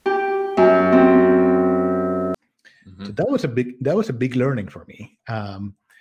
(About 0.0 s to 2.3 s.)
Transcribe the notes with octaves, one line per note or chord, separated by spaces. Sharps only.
G4
F#2
C4